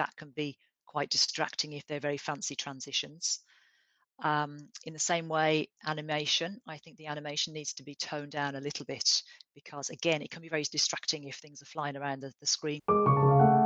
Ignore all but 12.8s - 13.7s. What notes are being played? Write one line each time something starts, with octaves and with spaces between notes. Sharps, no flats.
G#3 D6
C#3 C#6
A5
C#3
F5
A3 F#5